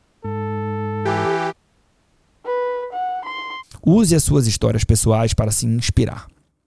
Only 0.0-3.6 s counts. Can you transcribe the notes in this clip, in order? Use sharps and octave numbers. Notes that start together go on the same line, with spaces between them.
G#2 A4
E3 G4
B4
F#5
C6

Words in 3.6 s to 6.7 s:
Use as suas histórias pessoais para se inspirar,